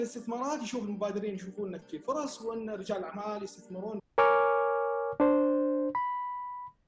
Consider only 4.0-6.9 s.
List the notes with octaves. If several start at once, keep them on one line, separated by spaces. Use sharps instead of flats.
A#4 C#5 G#5 C#6 D6 F6
D4 C5
B5